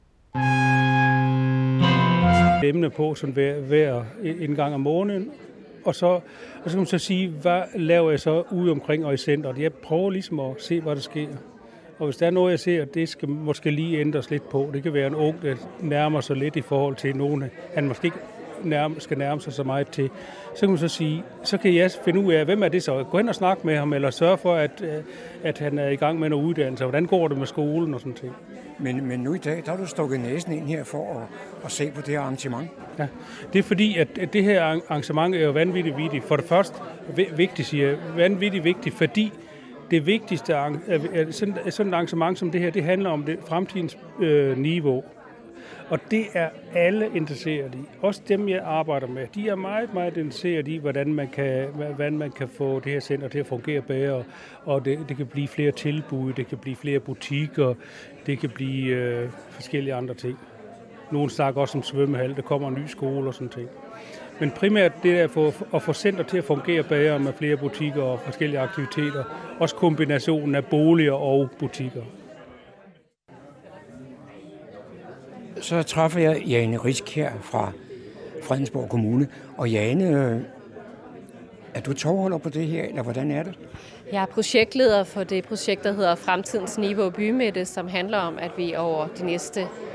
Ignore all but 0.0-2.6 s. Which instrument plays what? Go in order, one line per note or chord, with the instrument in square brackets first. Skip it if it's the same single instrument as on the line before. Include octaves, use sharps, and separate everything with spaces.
[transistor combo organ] C3 [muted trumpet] G#5
[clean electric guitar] F3 B3 B5 [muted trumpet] C5
[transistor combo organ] F2 [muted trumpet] F5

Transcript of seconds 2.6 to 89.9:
emne på sådan hver, hver en gang om måneden, og så, og så kan man så sige, hvad laver jeg så ude omkring og i centret? Jeg prøver ligesom at se, hvad der sker. Og hvis der er noget, jeg ser, det skal måske lige ændres lidt på. Det kan være en ung, der nærmer sig lidt i forhold til nogen, han måske ikke nærme, skal nærme sig så meget til. Så kan man så sige, så kan jeg finde ud af, hvem er det så? Gå hen og snakke med ham, eller sørge for, at, øh, at han er i gang med noget uddannelse. Hvordan går det med skolen og sådan ting. Men, men nu i dag, der har du stukket næsen ind her for at, at se på det her arrangement. Ja, det er fordi, at, at det her arrangement er jo vanvittigt vigtigt. For det første, vigtigt siger jeg, vanvittigt vigtigt, fordi det vigtigste, sådan, sådan et arrangement som det her, det handler om det fremtidens øh, niveau. Og det er alle interesseret i. Også dem, jeg arbejder med. De er meget, meget interesseret i, hvordan man kan, hvordan man kan få det her center til at fungere bedre. Og det, det kan blive flere tilbud, det kan blive flere butikker, det kan blive øh, forskellige andre ting. Nogle snakker også om svømmehal, der kommer en ny skole og sådan ting. Men primært det der at få, at få center til at fungere bedre med flere butikker og forskellige aktiviteter. Også kombinationen af boliger og butikker. Så træffer jeg Jane Risk her fra Fredensborg Kommune. Og Jane, øh, er du tovholder på det her, eller hvordan er det? Jeg er projektleder for det projekt, der hedder Fremtidens Niveau Bymætte, som handler om, at vi over de næste